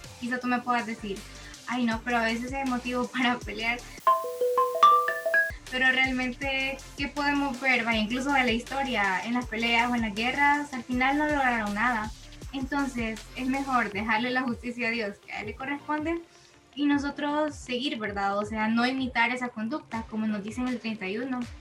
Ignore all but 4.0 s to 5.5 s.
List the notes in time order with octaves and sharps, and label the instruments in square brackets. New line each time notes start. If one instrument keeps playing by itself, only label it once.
[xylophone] E5 C6
B4
B4
B4 C6
E5
D6
B4
E5 A6
E5
G#6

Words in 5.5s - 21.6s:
pero realmente, ¿qué podemos ver? Vaya, incluso de la historia, en las peleas o en las guerras, al final no lograron nada. Entonces, es mejor dejarle la justicia a Dios que a él le corresponde y nosotros seguir, ¿verdad? O sea, no imitar esa conducta, como nos dicen el 31,